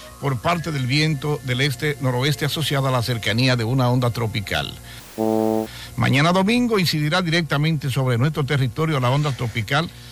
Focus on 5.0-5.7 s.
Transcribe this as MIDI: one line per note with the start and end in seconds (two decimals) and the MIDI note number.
5.18 5.61 45